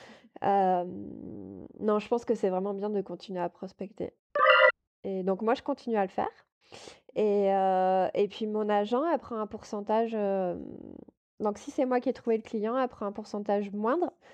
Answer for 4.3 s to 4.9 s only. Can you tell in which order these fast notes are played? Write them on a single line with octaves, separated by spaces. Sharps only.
D5 C5 D#5 B5 F6